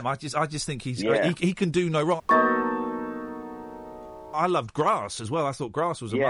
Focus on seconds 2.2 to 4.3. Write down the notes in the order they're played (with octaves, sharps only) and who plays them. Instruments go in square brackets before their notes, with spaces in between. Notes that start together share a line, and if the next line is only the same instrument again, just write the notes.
[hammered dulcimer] F#3 D#4 A4 [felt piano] A#3 B3 A6 [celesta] C#6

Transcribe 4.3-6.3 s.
I loved Grass as well. I thought Grass was a Yes.